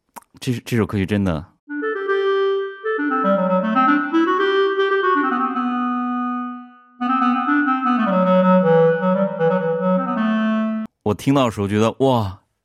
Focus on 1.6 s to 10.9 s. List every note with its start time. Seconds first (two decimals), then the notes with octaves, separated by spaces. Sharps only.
1.69 D4
1.82 A4
1.95 G4
2.09 G4
2.85 A4
2.98 D4
3.10 C4
3.24 G3
3.37 F#3
3.49 F#3
3.63 A3
3.75 C4
3.87 D4
4.13 E4
4.26 F#4
4.39 G4
4.78 G4
4.91 G4
5.03 F#4
5.16 D4
5.23 C4
5.31 B3
5.39 C4
5.55 B3
7.01 B3
7.08 C4
7.21 B3
7.34 C4
7.47 D4
7.66 C4
7.85 B3
7.98 A3
8.06 G3
8.11 F#3
8.25 F#3
8.43 F#3
8.62 E3
9.01 F#3
9.14 G3
9.39 E3
9.50 F#3
9.59 E3
9.79 F#3
9.98 C4
10.07 B3
10.17 A3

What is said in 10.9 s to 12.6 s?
我听到的时候觉得哇，